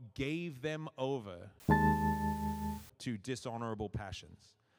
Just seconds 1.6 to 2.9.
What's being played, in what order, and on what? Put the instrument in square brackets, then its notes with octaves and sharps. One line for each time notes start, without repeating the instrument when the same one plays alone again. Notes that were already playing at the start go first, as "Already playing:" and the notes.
[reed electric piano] D#2 G#3 A5 A6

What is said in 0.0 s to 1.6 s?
gave them over